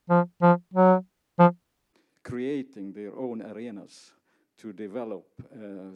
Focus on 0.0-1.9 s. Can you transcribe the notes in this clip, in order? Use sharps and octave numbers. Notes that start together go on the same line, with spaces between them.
F3
F3
F#3
F3